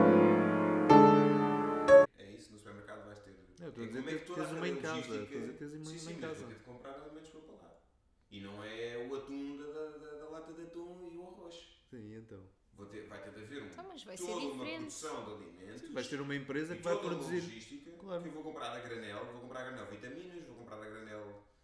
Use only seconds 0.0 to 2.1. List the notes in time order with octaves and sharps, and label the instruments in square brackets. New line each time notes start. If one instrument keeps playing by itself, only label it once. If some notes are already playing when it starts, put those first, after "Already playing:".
Already playing: [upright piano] G#2 F3 A3 C#4 F4 [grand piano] B4
[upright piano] D3 G#3 D4 [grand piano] A4
[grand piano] C#5